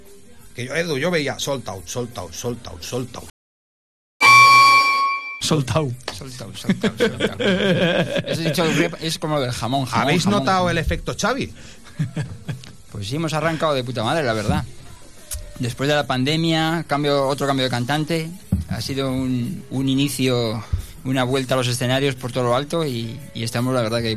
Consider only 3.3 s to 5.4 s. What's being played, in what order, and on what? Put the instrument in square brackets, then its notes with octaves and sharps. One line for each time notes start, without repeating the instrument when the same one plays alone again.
[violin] C#6 D7